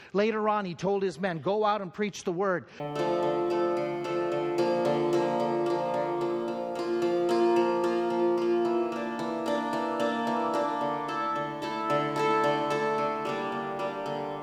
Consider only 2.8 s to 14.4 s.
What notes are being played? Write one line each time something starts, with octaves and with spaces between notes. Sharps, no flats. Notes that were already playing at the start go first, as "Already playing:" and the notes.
Already playing: D3
F3 A3
D3
F3 A3
D3
F3 A3
D3
F3 A#3
D3
F3 A#3
D3
F3 A#3
D3
F3 A#3
F3
A#3 F4
F3
A#3 F4
F3
A#3 F4
F3
A#3 F4
E3
A#3 D4
E3
A#3 D4
E3
A#3 D4
E3
A#3 D4
D3
A3 E4 A4
D3
A3 E4 A4
D3
A3 E4 A4
D3
A3 E4 A4
D3
G3 A#3 D4
D3
G3 A#3 D4
D3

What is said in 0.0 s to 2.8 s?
Later on, he told his men, Go out and preach the word.